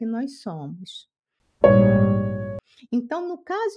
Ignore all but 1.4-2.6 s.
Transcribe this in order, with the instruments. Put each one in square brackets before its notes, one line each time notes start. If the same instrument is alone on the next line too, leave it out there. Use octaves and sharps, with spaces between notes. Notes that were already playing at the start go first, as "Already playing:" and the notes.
[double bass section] A#1 G#2 G3 [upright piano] C#5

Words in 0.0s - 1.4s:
nós somos.